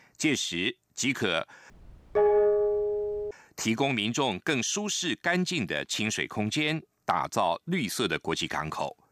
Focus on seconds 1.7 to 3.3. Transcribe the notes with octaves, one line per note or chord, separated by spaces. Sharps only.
G#4 D#5 G#5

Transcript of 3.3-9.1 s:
提供民众更舒适干净的清水空间，打造绿色的国际港口。